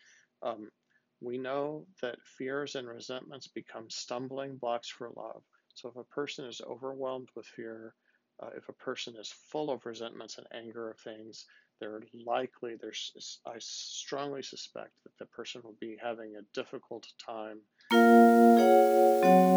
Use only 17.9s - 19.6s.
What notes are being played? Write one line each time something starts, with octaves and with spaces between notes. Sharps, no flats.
A#3 F4 A#4 F5
F4 G#4 C#5 F#5
F#3 C4 F#4 C#5 F#5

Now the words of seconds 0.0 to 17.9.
Um, we know that fears and resentments become stumbling blocks for love. So if a person is overwhelmed with fear, uh, if a person is full of resentments and anger of things, they're likely, there's, I strongly suspect that the person will be having a difficult time